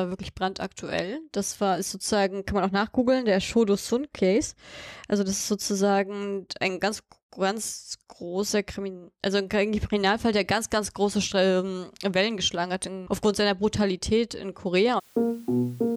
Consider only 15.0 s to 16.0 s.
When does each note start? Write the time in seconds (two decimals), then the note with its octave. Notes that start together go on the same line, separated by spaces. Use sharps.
15.16 A#3
15.48 B2
15.80 A#3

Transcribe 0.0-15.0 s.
war wirklich brandaktuell. Das war ist sozusagen, kann man auch nachgoogeln, der Shodo Sun Case. Also das ist sozusagen ein ganz ganz großer Krimin also ein Kriminalfall, der ganz, ganz große ähm, Wellen geschlagen hat aufgrund seiner Brutalität in Korea